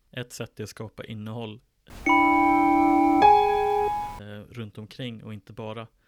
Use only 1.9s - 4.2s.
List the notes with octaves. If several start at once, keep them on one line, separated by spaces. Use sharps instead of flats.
D4 E4 G5 B5 C#7
G#4 G#5